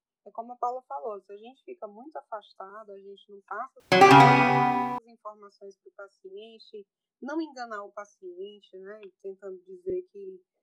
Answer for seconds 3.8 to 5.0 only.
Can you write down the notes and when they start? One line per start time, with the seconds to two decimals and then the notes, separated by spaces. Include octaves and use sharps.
3.92 F#3
4.01 G4
4.11 C#3
4.20 B3